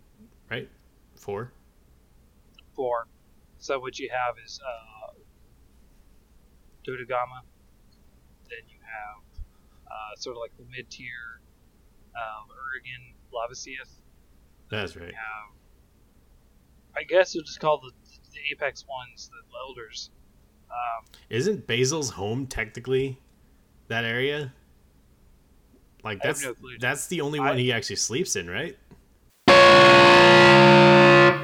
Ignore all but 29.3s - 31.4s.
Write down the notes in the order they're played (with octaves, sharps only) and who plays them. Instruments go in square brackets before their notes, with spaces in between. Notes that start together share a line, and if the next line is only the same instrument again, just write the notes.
[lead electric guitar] F4 C#5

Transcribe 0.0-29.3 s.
right? Four. Four. So what you have is uh, Dodogama. Then you have uh, sort of like the mid tier of Uragaan Lavasioth. That's right. Have, I guess you'll just call the, the apex ones the elders. Um, Isn't Basil's home technically that area? Like that's no that's the only I- one he actually sleeps in, right?